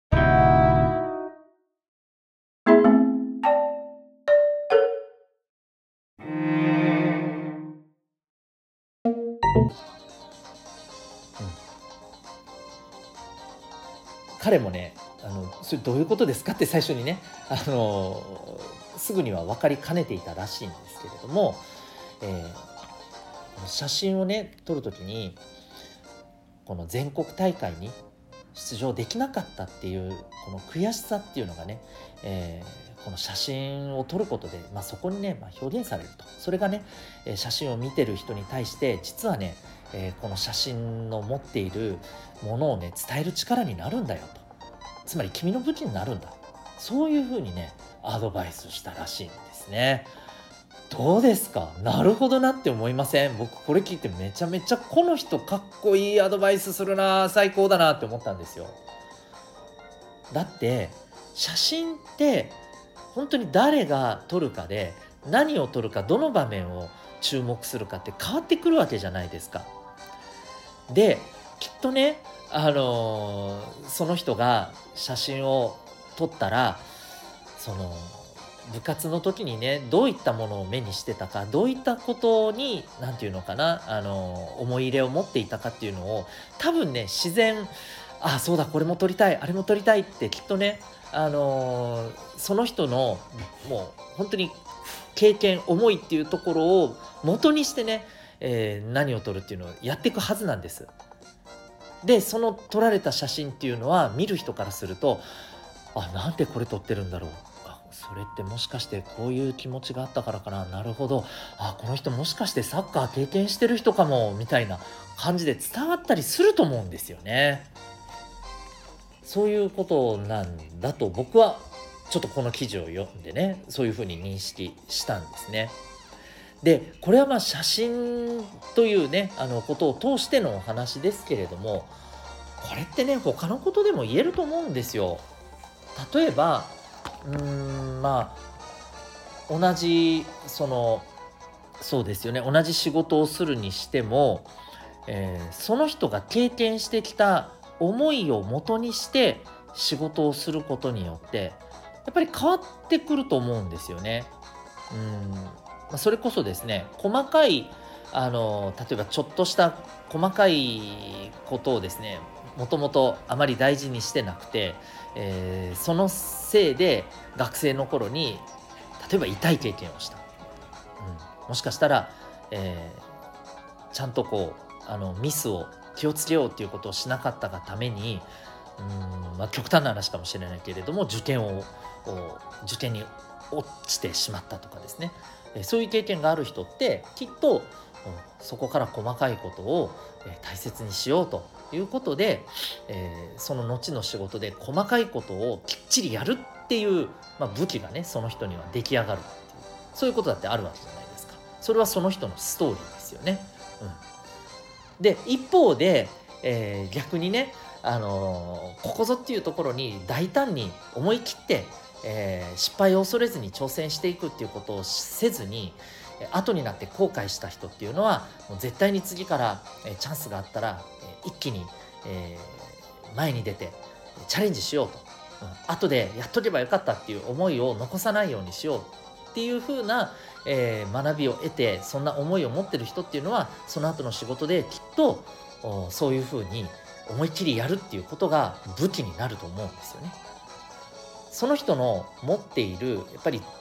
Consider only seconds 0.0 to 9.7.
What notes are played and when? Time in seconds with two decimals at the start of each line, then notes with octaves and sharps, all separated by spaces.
0.12 D1 C3 D#4 E4 F#4
2.66 A3 B3 E4 G#4 E5 B5
2.84 A3 B3 C4
3.44 D5 G5 A5
4.28 D5
4.70 A4 A#4 C#5 F#5
6.23 D#3 F3
9.05 A#3
9.43 G1 A#5 B6
9.55 D2 B2 A3